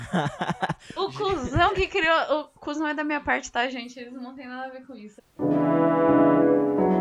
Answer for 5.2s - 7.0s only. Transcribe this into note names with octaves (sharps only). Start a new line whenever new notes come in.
C#3 E3 G#3 B3 D4
C#3 G#3 B3 D4
F#3 B3 E4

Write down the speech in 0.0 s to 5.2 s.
O cuzão que criou. O cuzão é da minha parte, tá, gente? Eles não tem nada a ver com isso.